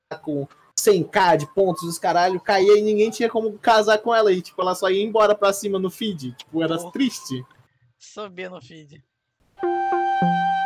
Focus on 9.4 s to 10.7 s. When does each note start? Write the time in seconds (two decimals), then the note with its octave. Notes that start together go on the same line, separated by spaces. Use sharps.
9.63 F4 G5
9.92 F4
10.22 F3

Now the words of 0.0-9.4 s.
com 100k de pontos, os caralho, caía e ninguém tinha como casar com ela. E, tipo, ela só ia embora pra cima no feed. Tipo, era oh. triste. Subia no feed.